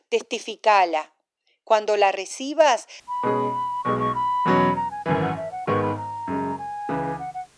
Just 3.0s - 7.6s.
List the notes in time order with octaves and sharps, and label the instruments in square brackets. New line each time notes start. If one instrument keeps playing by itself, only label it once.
[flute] B5
[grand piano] B2 G#3 C#4 G#4
[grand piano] B1 B2 G#3 [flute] C#6
[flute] C#6
B5
[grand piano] E2 B2 F#3 C#4
[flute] A#5
G#5
[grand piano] G#1 F#2 E3 [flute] G#5
[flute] F#5
E5
F#5
[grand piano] G#1 G#2 D#3 G#3 B3 [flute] C#6
[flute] B5
A#5
[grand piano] F#2 C#3 G#3
[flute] G#5
[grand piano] C#2 C#3 E3
[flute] F#5
F#5